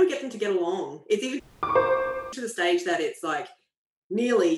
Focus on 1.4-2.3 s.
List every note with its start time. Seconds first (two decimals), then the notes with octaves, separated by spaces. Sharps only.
1.63 D6
1.69 C#6
1.75 C5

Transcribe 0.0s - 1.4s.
we get them to get along? It's even